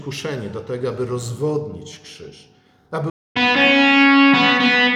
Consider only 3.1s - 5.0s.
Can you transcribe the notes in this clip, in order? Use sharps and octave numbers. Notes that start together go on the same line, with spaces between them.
B3
C#4
B3
B3